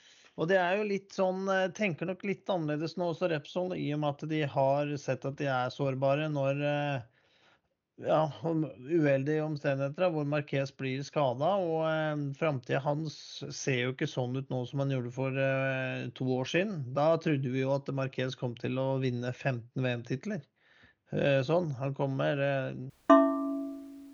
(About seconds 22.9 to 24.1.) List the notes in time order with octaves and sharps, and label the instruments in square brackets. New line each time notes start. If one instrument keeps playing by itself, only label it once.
[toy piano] C#4 E4 E5 C6 D6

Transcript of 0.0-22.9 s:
og, det er jo litt sånn, eh, tenker nok litt annerledes nå også Repsol, i og med at de har sett at de er sårbare når eh, ja, uheldige omstendigheter hvor Marquez blir skada. Og eh, framtida hans ser jo ikke sånn ut nå som han gjorde for eh, to år siden. Da trodde vi jo at Marquez kom til å vinne 15 VM-titler. Eh, sånn. Han kommer